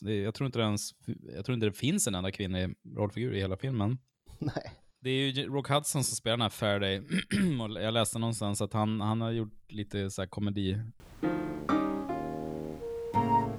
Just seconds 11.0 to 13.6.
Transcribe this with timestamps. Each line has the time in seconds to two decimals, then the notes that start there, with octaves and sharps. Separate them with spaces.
11.23 D2 D#3 F3
11.69 D#3 G3 C#4 D#4 D6
12.09 D#2 F4
12.81 A#4
13.14 A2 C#3 A#3 A#5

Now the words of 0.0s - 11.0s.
Det är, jag, tror inte ens, jag tror inte det finns en enda kvinnlig rollfigur i hela filmen. Nej. Det är ju Rock Hudson som spelar den här Faraday. jag läste någonstans att han, han har gjort lite så komedi